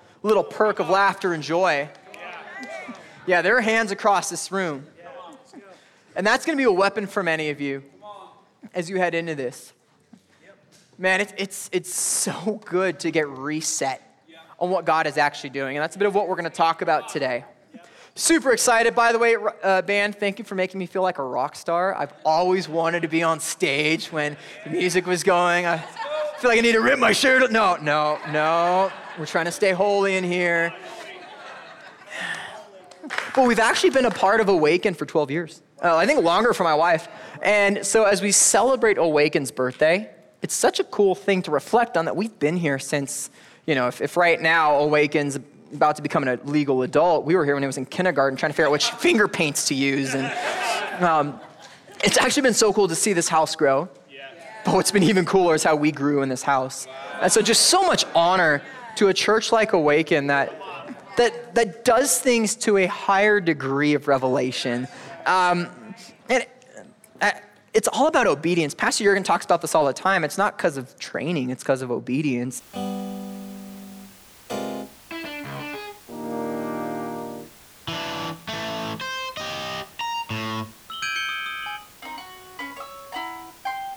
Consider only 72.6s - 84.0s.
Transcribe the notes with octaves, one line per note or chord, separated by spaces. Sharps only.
G3 B3
C3 G#3 F4 A#4 B4 D5
E4
D4
C#2
D4
G#4
A#2 D#3 A#3 D4 D#4 G4
E3 D4
E3 A3
C5
G4 D#5
A#5
A2
E6 F#7 G7
E6 G6 G#6 D7 D#7 F#7
G6 C#7 G7
D#6
D#6
G#5 F#7
C4 D#4
F#4
C#4 B4
C#5 E6
E4 F#5 A#5
G5 C6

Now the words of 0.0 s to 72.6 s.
a little perk of laughter and joy. Yeah, there are hands across this room. And that's going to be a weapon for many of you as you head into this. Man, it's, it's, it's so good to get reset on what God is actually doing. And that's a bit of what we're going to talk about today. Super excited, by the way, uh, band. Thank you for making me feel like a rock star. I've always wanted to be on stage when the music was going. I feel like I need to rip my shirt. No, no, no. We're trying to stay holy in here. But we've actually been a part of Awaken for 12 years. Uh, I think longer for my wife. And so as we celebrate Awaken's birthday, it's such a cool thing to reflect on that we've been here since, you know, if, if right now Awaken's about to become a legal adult, we were here when he was in kindergarten trying to figure out which finger paints to use. And um, it's actually been so cool to see this house grow. But what's been even cooler is how we grew in this house. And so just so much honor to a church like Awaken that, that, that does things to a higher degree of revelation. Um, and uh, it's all about obedience. Pastor Jurgen talks about this all the time. It's not because of training, it's because of obedience.